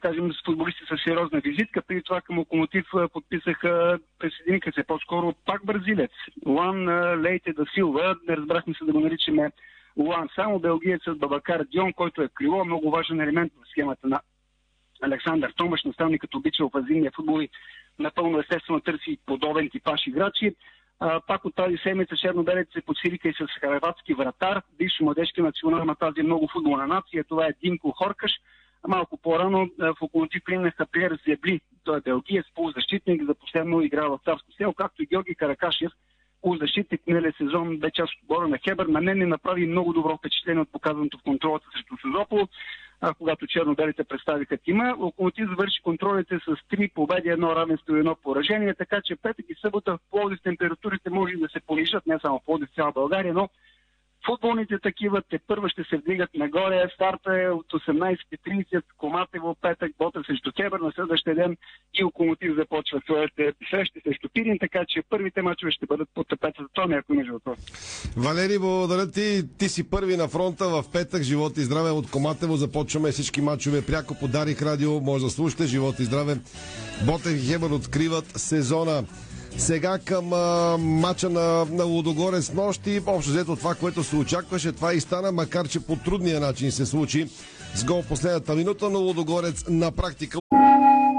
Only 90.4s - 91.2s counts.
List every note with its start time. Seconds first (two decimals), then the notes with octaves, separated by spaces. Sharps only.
90.52 C4 D4 G#5
90.79 G#5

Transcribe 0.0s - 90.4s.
кажем, с футболисти с сериозна визитка. Преди това към Локомотив подписаха, присъединиха се по-скоро пак бразилец. Лан Лейте да Силва, не разбрахме се да го наричаме Луан. Само белгиецът Бабакар Дион, който е крило, много важен елемент в схемата на Александър Томаш, наставник като обича офазивния футбол и напълно естествено търси подобен типаж играчи. А, пак от тази седмица черно-белите се подсилиха и с харватски вратар, бивш младежки национал на тази много футболна нация. Това е Димко Хоркаш. Малко по-рано в Локомотив приемнаха Пиер Зебли. Той е белгиец, полузащитник, за последно игра в Царско село, както и Георги Каракашев, полузащитник миналия сезон, бе част от отбора на Хебър. На мен ми направи много добро впечатление от показаното в контролата срещу Созопол, а, когато черно-белите представиха тима. Локомотив завърши контролите с три победи, едно равенство и едно поражение, така че петък и събота в Пловдив температурите може да се понижат, не само в Пловдив, цяла България, но Футболните такива те първа ще се вдигат нагоре. Старта е от 18.30, Коматево, петък, Бота срещу Кебър на следващия ден и Локомотив започва своите срещи срещу Пирин, така че първите мачове ще бъдат под тапета. Това някой между въпрос. Валери, благодаря ти. Ти си първи на фронта в петък. Живот и здраве от Коматево. Започваме всички мачове пряко по Дарих Радио. Може да слушате. Живот и здраве. Ботев и Хебър откриват сезона. Сега към а, мача на, на Лудогорец нощи. Общо взето това, което се очакваше, това и стана, макар че по трудния начин се случи. С гол в последната минута, но Лудогорец на практика